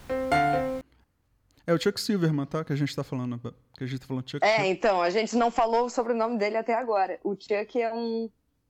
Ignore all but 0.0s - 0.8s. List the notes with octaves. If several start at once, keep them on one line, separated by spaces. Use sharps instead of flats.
C4
D3 F5
C4